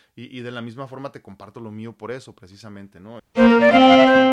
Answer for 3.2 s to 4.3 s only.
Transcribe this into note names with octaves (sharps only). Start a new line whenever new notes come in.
A#3 C5
A#4
D5
C4 F5
G5
F5
E5
C5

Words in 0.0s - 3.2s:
Y, de la misma forma te comparto lo mío por eso, precisamente, ¿no?